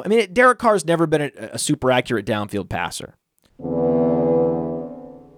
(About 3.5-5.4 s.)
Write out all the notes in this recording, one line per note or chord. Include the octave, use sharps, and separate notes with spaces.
E2 D3 B3 C4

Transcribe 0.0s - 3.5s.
I mean, Derek Carr's never been a, a super accurate downfield passer,